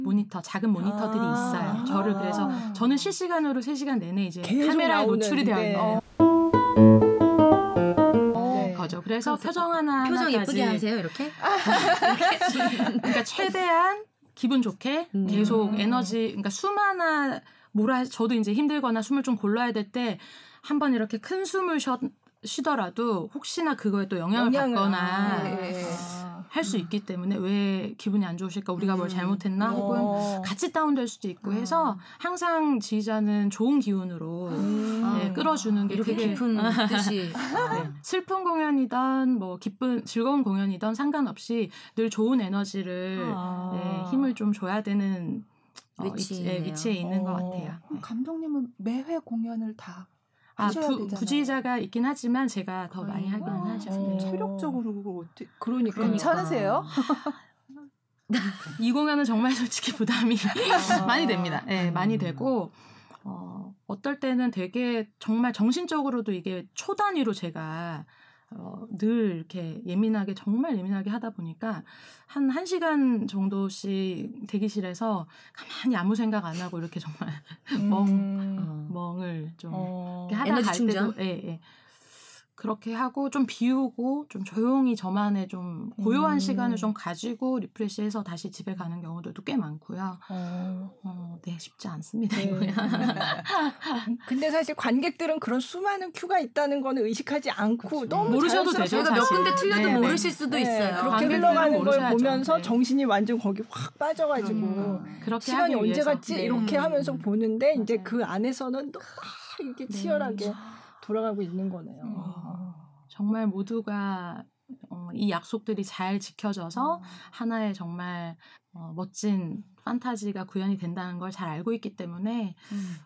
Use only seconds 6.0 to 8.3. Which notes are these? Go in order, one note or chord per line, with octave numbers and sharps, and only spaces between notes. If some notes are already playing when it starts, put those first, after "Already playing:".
E4
B4
A2
A4
E4
D#4
G4
F3
D#4
A#3